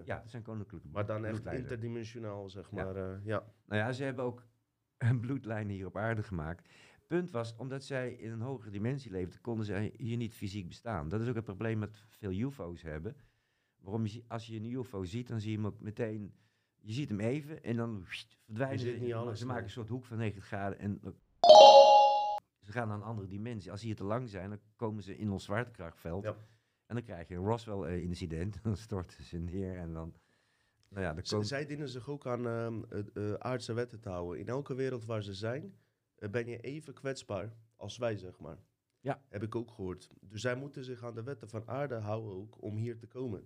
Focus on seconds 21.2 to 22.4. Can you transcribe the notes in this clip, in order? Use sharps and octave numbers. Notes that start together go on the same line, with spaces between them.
F5
D#5
G#5
C#5
G#5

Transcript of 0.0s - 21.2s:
Ja, dat zijn koninklijke Maar dan echt interdimensionaal, zeg Ja. maar. eh, ja. Nou ja, ze hebben ook bloedlijnen hier op aarde gemaakt. Punt was, omdat zij in een hogere dimensie leefden, konden zij hier niet fysiek bestaan. Dat is ook het probleem met veel UFO's hebben. Waarom je, als je een UFO ziet, dan zie je hem ook meteen... Je ziet hem even en dan verdwijnen ze. niet alles, ze maken nee. een soort hoek van 90 graden en